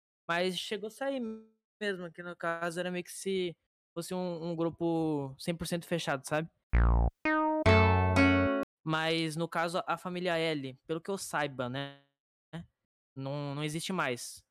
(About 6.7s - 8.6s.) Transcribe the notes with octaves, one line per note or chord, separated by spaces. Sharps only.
A#1
D#4
F#2 A3 A4
C#4 F#4